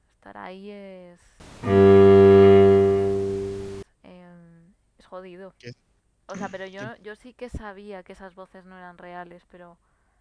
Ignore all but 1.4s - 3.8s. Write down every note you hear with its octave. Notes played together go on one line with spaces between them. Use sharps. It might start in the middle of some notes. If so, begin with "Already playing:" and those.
G2